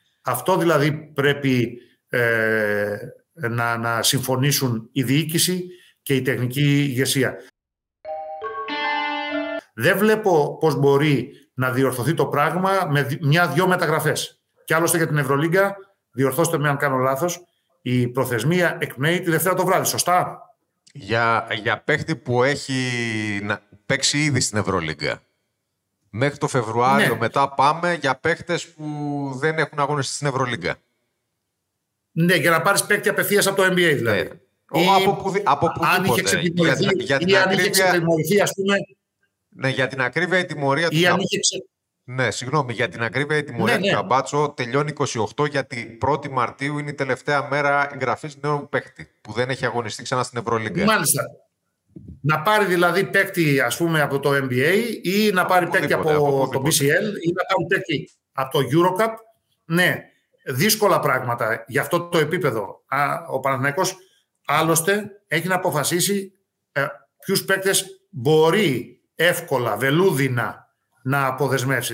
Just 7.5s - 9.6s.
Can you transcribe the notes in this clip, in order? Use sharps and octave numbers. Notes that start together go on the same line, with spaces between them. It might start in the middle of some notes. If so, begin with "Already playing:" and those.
D#5 G5
A4 C#6 G6
D4
G#5 C6 G6
D#5 E5 F6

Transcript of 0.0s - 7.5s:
Αυτό δηλαδή πρέπει ε, να, να συμφωνήσουν η διοίκηση και η τεχνική ηγεσία.